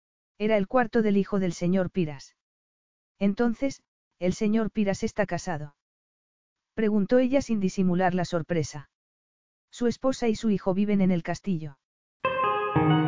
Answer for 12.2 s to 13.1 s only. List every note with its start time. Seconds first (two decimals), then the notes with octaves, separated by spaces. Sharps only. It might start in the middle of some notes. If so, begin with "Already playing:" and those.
12.25 C5
12.44 G#4
12.76 D#3
12.90 F#5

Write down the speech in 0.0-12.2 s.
Era el cuarto del hijo del señor Piras. Entonces, el señor Piras está casado. Preguntó ella sin disimular la sorpresa. Su esposa y su hijo viven en el castillo.